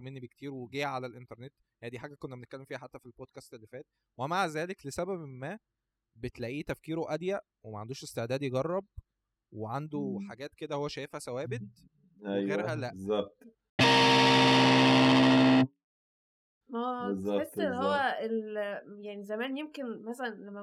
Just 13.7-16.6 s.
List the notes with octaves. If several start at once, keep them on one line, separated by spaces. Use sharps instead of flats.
C3 A#4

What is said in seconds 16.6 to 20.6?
ما هو بالظبط، تحس ان هو. يعني زمان يمكن مثلا لما